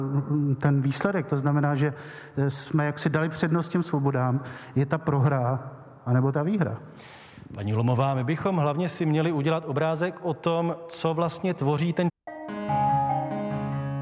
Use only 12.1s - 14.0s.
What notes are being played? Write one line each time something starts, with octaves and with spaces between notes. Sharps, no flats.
D#4 F5
G#3
C#3 G#5
C#3
D#4 G5
G#3
C#3
C#3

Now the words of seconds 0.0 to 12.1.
ten výsledek, to znamená, že jsme jaksi dali přednost těm svobodám, je ta prohra anebo ta výhra. Paní Lomová, my bychom hlavně si měli udělat obrázek o tom, co vlastně tvoří ten